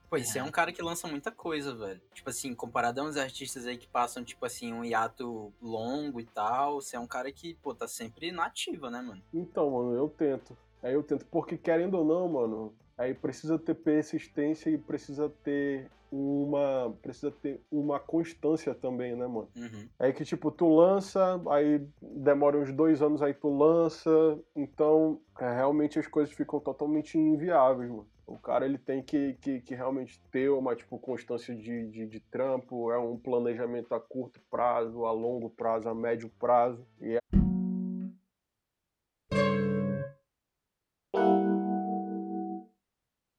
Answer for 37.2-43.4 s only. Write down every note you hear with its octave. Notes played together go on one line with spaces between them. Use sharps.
F#3 A#3
G2 C#3 A4 C5 C#5
G3 A#3 E4 A4 F#5